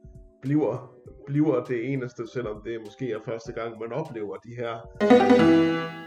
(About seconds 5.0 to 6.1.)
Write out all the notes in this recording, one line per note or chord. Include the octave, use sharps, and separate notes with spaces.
G#3
B3
G4
B3
E3